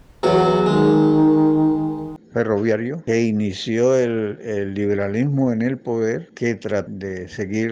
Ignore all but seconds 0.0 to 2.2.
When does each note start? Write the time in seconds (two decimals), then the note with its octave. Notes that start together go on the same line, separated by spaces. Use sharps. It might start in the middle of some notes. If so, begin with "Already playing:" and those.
0.23 E2 F#3 F#4
0.66 D#3 G#3